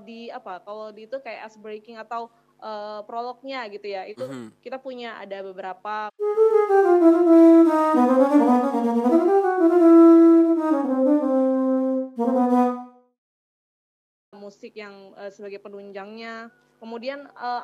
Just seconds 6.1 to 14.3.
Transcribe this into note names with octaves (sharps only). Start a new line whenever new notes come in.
G#4
A4
G#4
G4
F4
E4
F4
E4
D#4
B3
C4
C#4
D4
A#3
B3
C#4
A#3
A#3
A#3
B3
E4
F4
G4
F#4
E4
F4
E4
E4
D#4
C#4
B3
C4
D4
C4
A#3
C4
B3
B3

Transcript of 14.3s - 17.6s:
musik yang eh, sebagai penunjangnya. Kemudian eh,